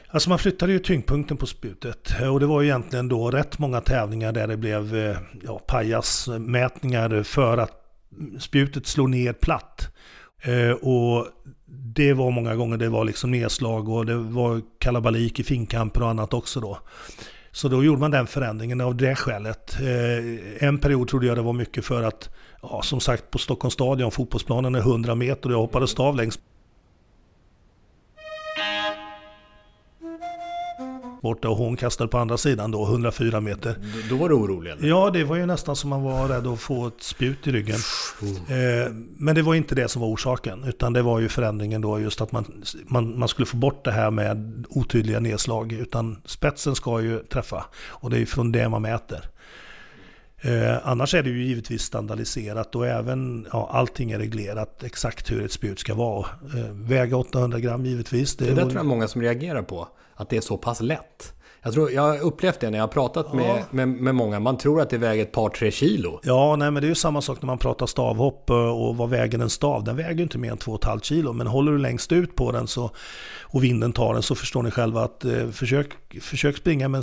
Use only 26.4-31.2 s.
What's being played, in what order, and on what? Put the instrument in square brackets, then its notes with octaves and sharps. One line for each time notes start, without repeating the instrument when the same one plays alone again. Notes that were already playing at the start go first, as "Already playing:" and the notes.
[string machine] D#5
[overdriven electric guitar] D#4 G#4
[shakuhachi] E4
F5
F5
C4
B3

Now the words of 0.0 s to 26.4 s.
Alltså man flyttade ju tyngdpunkten på spjutet. Och det var ju egentligen då rätt många tävlingar där det blev eh, ja, pajasmätningar för att spjutet slog ner platt. Eh, och det var många gånger det var liksom nedslag och det var kalabalik i finkamper och annat också då. Så då gjorde man den förändringen av det skälet. Eh, en period trodde jag det var mycket för att, ja, som sagt på Stockholms stadion, fotbollsplanen är 100 meter och jag hoppade stav längst